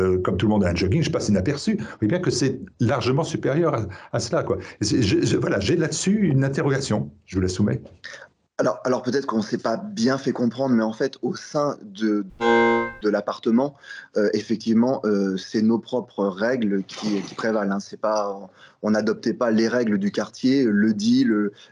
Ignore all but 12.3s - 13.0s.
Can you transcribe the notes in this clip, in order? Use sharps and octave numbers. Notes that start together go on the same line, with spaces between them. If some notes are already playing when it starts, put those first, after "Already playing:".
A#2 C5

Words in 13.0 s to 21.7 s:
l'appartement, effectivement, c'est nos propres règles qui, prévalent. Hein. C'est pas, on n'adoptait pas les règles du quartier, le dit,